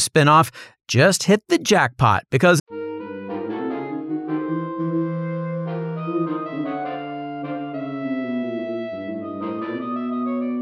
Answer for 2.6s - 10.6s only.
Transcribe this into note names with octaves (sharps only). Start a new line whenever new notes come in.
G#2 A#4
G2 B4
G#2 F4 G4 A#4
A2
E4 F#4 A4
C3
C#3 D#4 F4 G#4
D#3
D#3 F#4
D#3 G4 A4 C5
E3
E3
E3
F4 G4 A#4
D#5
F3
E3
D#3 A#4 C5 D#5
E5
C#3
D3
C#5 D#5 F#5
C5 D5 F5
D3 C5 D5 F5
C#3 E5
C3
B2
A#2
A2
A#2
G2
A2
G2 D#5
A2 A#4 C5 D#5
A#2 A4 B4 D5
C3
B2 D#5
E5
D#5
C#5
D5